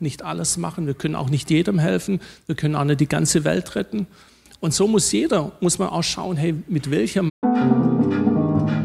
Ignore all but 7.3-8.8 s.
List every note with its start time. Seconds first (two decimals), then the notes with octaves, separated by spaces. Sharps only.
7.43 A3 B3
7.61 C3
7.71 A#3
7.80 E3
7.99 G2 A#3
8.17 G#3
8.26 A#3
8.36 D#3
8.54 A2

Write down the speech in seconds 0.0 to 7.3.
nicht alles machen. Wir können auch nicht jedem helfen. Wir können auch nicht die ganze Welt retten. Und so muss jeder, muss man auch schauen, hey, mit welchem